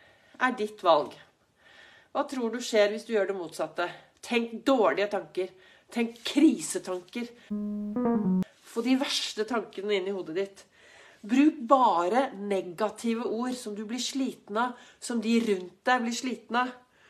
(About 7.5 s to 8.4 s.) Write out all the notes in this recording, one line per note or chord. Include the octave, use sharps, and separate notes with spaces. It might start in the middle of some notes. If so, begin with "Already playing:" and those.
Already playing: G#3
B3
A#3
G#3
F#3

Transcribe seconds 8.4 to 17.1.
Få de verste tankene inn i hodet ditt. Bruk bare negative ord som du blir sliten av, som de rundt deg blir sliten av.